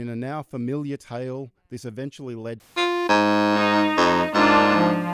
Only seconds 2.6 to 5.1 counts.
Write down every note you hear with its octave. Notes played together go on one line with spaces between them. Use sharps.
F4
G#2
D#4
F2
G#2 A#3 D4 F4
F3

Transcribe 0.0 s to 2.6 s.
in a now familiar tale, this eventually led